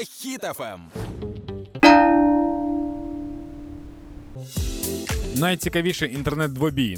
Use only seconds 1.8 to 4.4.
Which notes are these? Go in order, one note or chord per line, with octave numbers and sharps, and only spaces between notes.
D4 E4 D5 F5 A#5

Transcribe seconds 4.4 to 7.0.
найцікавіший інтернет-двобій.